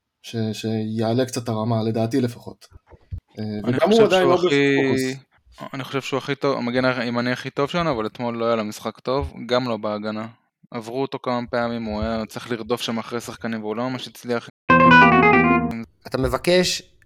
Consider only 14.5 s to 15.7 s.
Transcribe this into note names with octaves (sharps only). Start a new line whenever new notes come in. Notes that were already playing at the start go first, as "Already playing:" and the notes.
E2 C5
C5
E2
B4
A#3 G4
F#4
A#3
G#4
E2 G4
F4
A#3